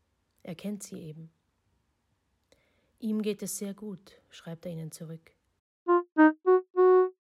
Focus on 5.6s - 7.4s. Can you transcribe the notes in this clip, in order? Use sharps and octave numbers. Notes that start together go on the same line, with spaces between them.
F4
D#4
F#4
F#4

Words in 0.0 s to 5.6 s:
Er kennt sie eben. Ihm geht es sehr gut, schreibt er ihnen zurück.